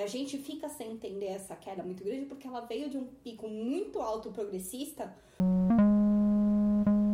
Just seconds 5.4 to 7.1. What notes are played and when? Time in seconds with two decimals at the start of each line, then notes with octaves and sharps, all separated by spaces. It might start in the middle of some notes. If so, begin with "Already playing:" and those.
Already playing: F#3
5.70 A#3
5.78 G#3
6.86 G#3